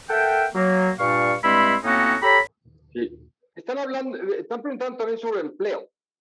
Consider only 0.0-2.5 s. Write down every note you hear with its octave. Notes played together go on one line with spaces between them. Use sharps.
A4 A#4 E5 F#5 G5
F#3 A#3
G2 A#2 D4 F5 C#6
G2 G#3 C4 E4 B5 C6
A2 A#3 C4 C#4 D#4 F#4
G4 A4 C#5 A#5 B5